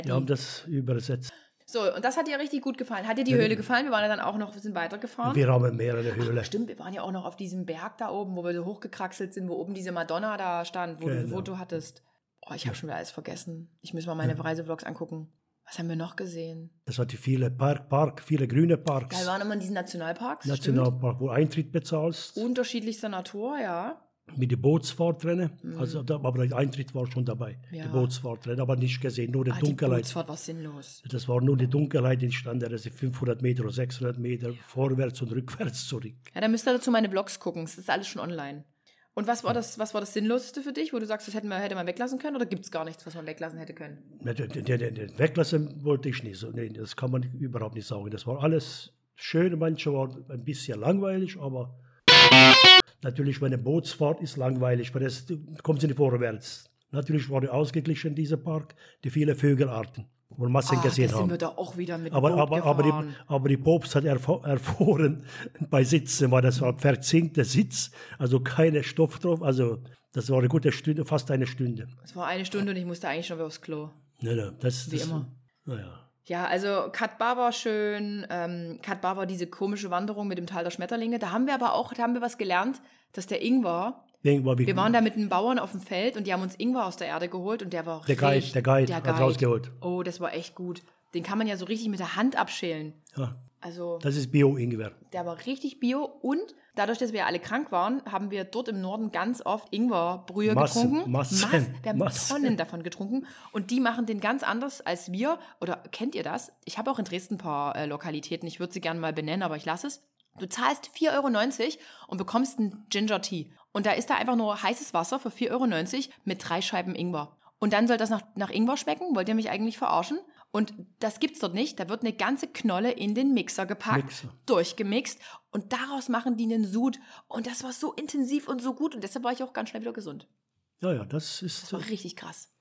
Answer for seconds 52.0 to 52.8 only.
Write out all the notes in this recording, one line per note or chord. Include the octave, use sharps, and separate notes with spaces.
F4 B4
C3
G4 C5
F#4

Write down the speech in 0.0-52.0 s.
die haben das übersetzt. So, und das hat dir richtig gut gefallen. Hat dir die Höhle gefallen? Wir waren ja dann auch noch, wir sind weitergefahren. Wir haben mehrere Höhlen. Stimmt, wir waren ja auch noch auf diesem Berg da oben, wo wir so hochgekraxelt sind, wo oben diese Madonna da stand, wo, du, Genau. du hattest. Oh, ich habe schon wieder alles vergessen. Ich muss mal meine Reisevlogs angucken. Was haben wir noch gesehen? Das hat die viele Park, Park, viele grüne Ja, Parks. wir waren immer in diesen Nationalparks. Nationalpark, wo Eintritt bezahlst, Stimmt. Unterschiedlichster Natur, ja. Mit der Bootsfahrt rennen. Also, da, aber der Eintritt war schon dabei. Mhm. Ja. Die Bootsfahrt rennen, aber nicht gesehen, nur die Ah, die Dunkelheit. Bootsfahrt war sinnlos. Das war nur die Dunkelheit, die stand da, ist 500 Meter oder 600 Meter vorwärts und rückwärts zurück. Ja, dann müsst ihr dazu meine Vlogs gucken. Das ist alles schon online. Und was war das, was war das Sinnloseste für dich, wo du sagst, das hätten wir, hätte man weglassen können oder gibt's gar nichts, was man weglassen hätte können? Ne, weglassen wollte ich nicht. So, nee, das kann man überhaupt nicht sagen. Das war alles schön. Manche waren ein bisschen langweilig, aber